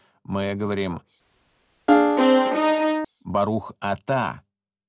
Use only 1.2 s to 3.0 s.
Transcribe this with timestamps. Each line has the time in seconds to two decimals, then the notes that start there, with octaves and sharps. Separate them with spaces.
1.88 D4 G#4 F5
2.18 C4
2.55 D#4